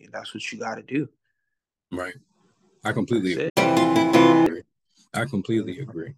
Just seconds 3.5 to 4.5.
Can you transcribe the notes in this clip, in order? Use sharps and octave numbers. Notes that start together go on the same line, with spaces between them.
F2 C3 E3 G3 G4
F4
E4
F2 C3 E3 F4